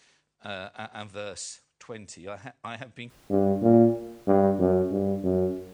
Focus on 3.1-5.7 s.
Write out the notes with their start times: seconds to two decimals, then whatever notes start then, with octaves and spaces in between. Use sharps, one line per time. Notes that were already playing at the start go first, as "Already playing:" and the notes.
3.30 G2
3.62 A#2
4.27 G2
4.59 F#2
4.91 G2
5.24 F#2